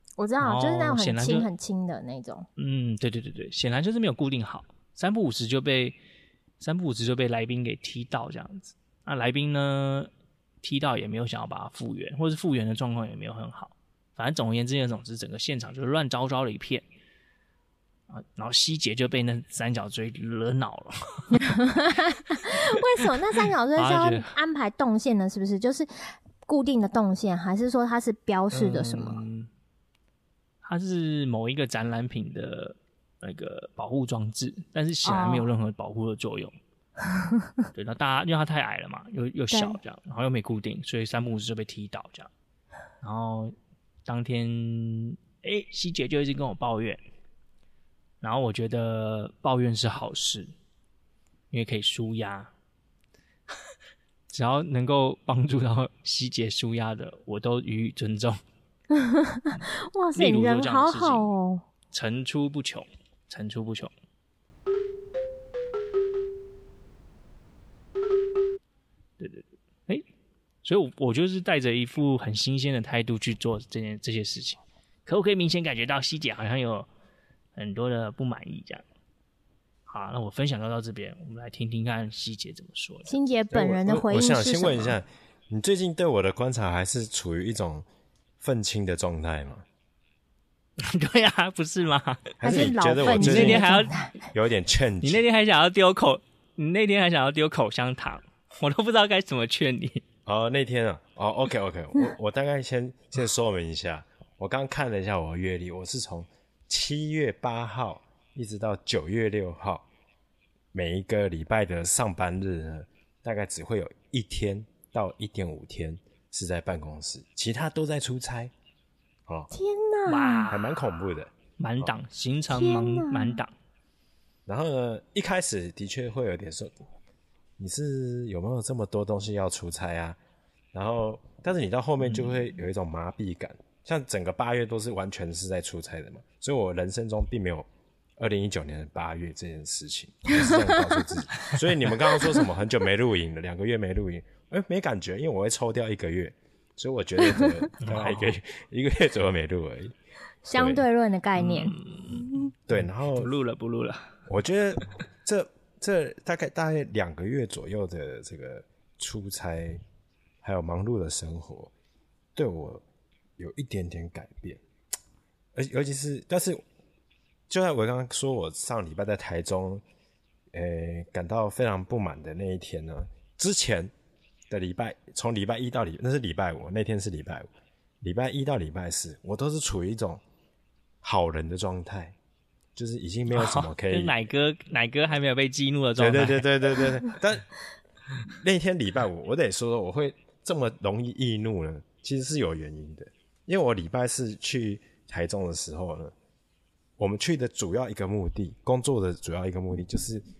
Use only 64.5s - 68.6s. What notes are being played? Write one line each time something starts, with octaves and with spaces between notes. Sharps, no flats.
G4
G#4
C5
B4
G#4
G4
G4
G4
G#4
G4
G4